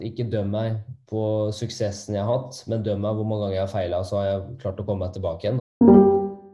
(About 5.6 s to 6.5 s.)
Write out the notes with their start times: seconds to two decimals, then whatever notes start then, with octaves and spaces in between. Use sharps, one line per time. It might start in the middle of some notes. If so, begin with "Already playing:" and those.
5.81 A#3
5.88 G3
5.94 G4